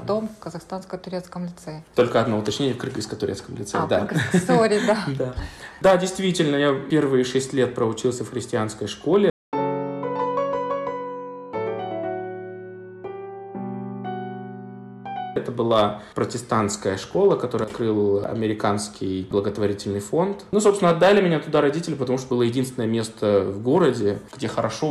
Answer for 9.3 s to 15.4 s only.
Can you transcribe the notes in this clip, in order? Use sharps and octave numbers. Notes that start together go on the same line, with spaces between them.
C#3 F#3 A4 A5
B4 B5
A5
B4 B5
C#5 C#6
B4 B5
C#5 C#6
B4 B5
A2 F#3 A4 A5
G4 G5
F#4 F#5
E4 E5
F#4 F#5
G4 G5
B2 G3
F#4 F#5
G5
F#5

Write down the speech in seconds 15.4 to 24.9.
Это была протестантская школа, которую открыл американский благотворительный фонд. Ну, собственно, отдали меня туда родители, потому что было единственное место в городе, где хорошо